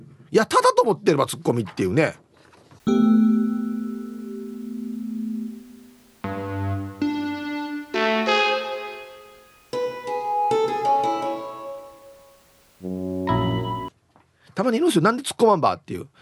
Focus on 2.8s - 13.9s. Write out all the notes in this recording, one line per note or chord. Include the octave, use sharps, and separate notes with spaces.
A3 B3 G4
G2
D4
A3 F#4
G#4 C5
B4
G#4
A4
G#4
C#4
E4
C#5
F#2
A#1 E4 A#5 B5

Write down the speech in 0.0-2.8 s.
いやただと思ってればツッコミっていうね。